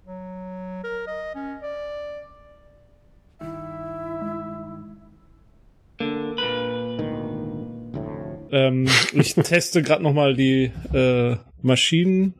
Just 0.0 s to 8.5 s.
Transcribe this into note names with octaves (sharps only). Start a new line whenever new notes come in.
F#3
A#4
D#5
C#4
D5
F1 G2 D#3 E4 E5
G#3
D3 A#3
A#2 B4
G#1 D2 D#3
F1 D2 A2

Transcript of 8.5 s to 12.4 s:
Ähm, ich teste gerade noch mal die äh, Maschinen.